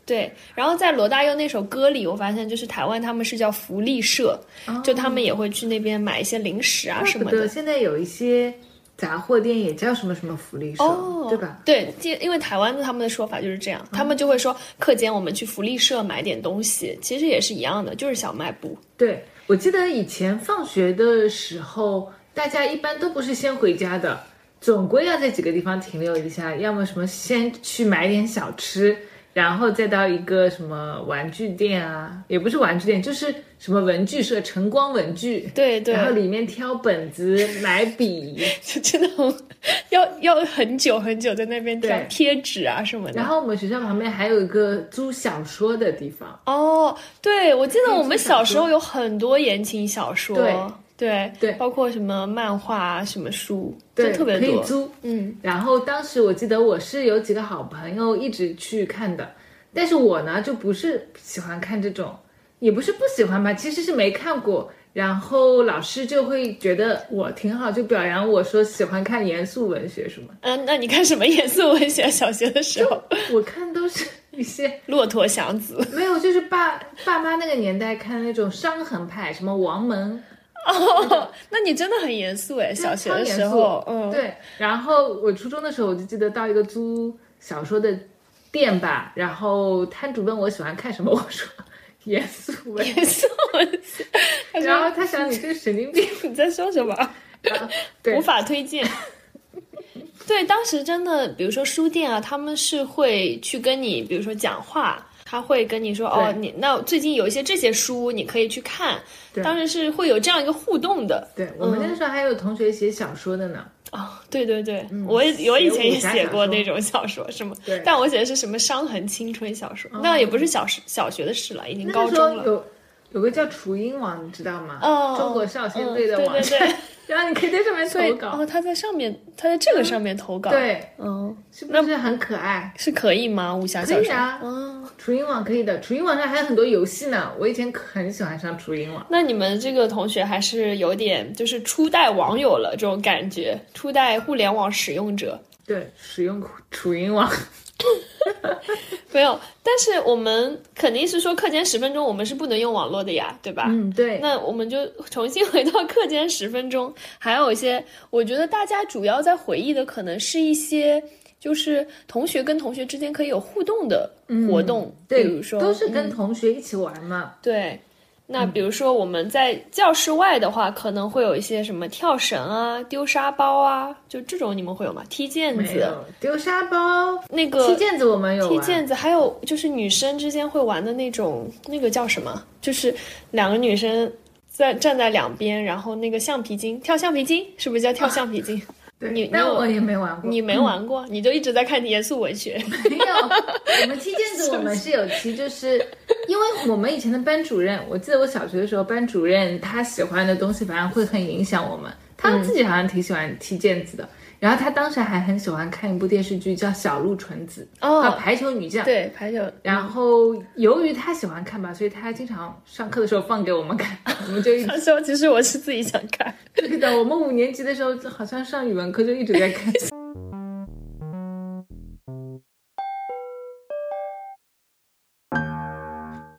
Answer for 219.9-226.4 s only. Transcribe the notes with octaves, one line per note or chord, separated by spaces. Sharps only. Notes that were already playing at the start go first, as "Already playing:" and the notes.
D4
F#2
G3
D#1
D#3
F#3
E1
C3
G5
B4
D5
G5
D#2 G6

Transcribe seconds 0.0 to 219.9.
对，然后在罗大佑那首歌里，我发现就是台湾他们是叫福利社，就他们也会去那边买一些零食啊什么的。现在有一些杂货店也叫什么什么福利社，哦，对吧？？对，因因为台湾的他们的说法就是这样，他们就会说课间我们去福利社买点东西，其实也是一样的，就是小卖部。对，我记得以前放学的时候，大家一般都不是先回家的，总归要在几个地方停留一下，要么什么先去买点小吃。然后再到一个什么玩具店啊，也不是玩具店，就是什么文具社、晨光文具，对对，然后里面挑本子、买笔， 就真的很要要很久很久在那边挑对贴纸啊什么的。然后我们学校旁边还有一个租小说的地方，哦，对，我记得我们小小时候有很多言情小说，对对对。包括什么漫画啊、什么书，对，特别多。可以租。嗯，然后当时我记得我是有几个好朋友一直去看的，但是我呢就不是喜欢看这种，也不是不喜欢吧，其实是没看过。然后老师就会觉得我挺好，就表扬我说喜欢看严肃文学什么。嗯、那你看什么严肃文学？小学的时候，我看都是一些骆驼祥子。没有，就是爸爸妈那个年代看那种伤痕派，什么王蒙，哦，那你真的很严肃哎，小学的时候，嗯，对。然后我初中的时候，我就记得到一个租小说的店吧，然后摊主问我喜欢看什么，我说严肃文，严肃然后他想你这个神经病，你在说什么？对无法推荐。对，当时真的，比如说书店啊，他们是会去跟你，比如说讲话，他会跟你说，哦，你那最近有一些这些书，你可以去看。对。当时是会有这样一个互动的。对我们那个时候还有同学写小说的呢，哦，对对对，我也我以前也写过那种小说，什么，对。但我写的是什么伤痕青春小说，那也不是小时小学的事了，已经高中了。有有个叫雏鹰网，你知道吗？哦。中国少先队的嗯网站，对对对然后你可以在上面投稿，哦，他在上面，他在这个上面投稿，，对，嗯，是不是很可爱？是可以吗？武侠小说，可以啊嗯。雏鹰网可以的，雏鹰网上还有很多游戏呢，我以前很喜欢上雏鹰网。那你们这个同学还是有点就是初代网友了这种感觉，初代互联网使用者对，使用雏鹰网，没有。但是我们肯定是说课间十分钟我们是不能用网络的呀，对吧？嗯，对，那我们就重新回到课间十分钟，还有一些，我觉得大家主要在回忆的可能是一些，就是同学跟同学之间可以有互动的活动，嗯对，比如说都是跟嗯同学一起玩嘛。对，那比如说我们在教室外的话，可能会有一些什么跳绳啊、丢沙包啊，就这种你们会有吗？踢毽子，丢沙包，那个踢毽子我们有玩踢毽子，还有就是女生之间会玩的那种，那个叫什么？就是两个女生在站在两边，然后那个橡皮筋跳橡皮筋，是不是叫跳橡皮筋？对，你你有但我也没玩过。你没玩过，你就一直在看严肃文学。没有，我们踢毽子我们 是有踢，就是因为我们以前的班主任，我记得我小学的时候，班主任他喜欢的东西，反正会很影响我们。他自己好像挺喜欢踢毽子的，然后他当时还很喜欢看一部电视剧叫《小鹿纯子》哦啊，排球女将。对，排球。然后由于他喜欢看吧，所以他经常上课的时候放给我们看， 我们就一直他说：“其实我是自己想看对的。我们五年级的时候，好像上语文课就一直在看